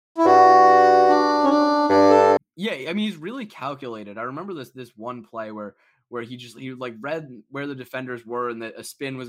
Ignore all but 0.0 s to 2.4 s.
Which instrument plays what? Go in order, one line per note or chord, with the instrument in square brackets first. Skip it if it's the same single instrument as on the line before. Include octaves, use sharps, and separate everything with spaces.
[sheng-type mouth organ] E4
[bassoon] G2 [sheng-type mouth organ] F#4
[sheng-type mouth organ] D4
C#4
D4
[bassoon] G2 [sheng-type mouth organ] D4
[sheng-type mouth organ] A4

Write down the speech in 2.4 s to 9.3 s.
yeah, I mean he's really calculated. I remember this this one play where where he just he like read where the defenders were and that a spin was